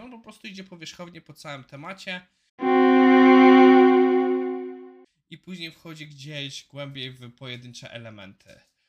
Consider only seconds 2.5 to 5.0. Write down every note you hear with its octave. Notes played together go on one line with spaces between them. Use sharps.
C4 F#4